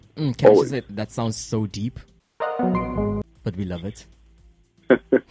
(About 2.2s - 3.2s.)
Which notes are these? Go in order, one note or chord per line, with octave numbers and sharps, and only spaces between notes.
A#4 C5 D5 D#5 F5 F#5
F#3 B3
A#1 C6 D7
G#1 G#3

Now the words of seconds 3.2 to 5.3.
but we love it.